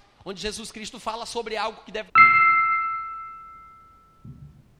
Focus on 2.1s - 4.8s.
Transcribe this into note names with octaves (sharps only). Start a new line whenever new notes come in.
E6 C7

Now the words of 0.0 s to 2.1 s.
onde Jesus Cristo fala sobre algo que deve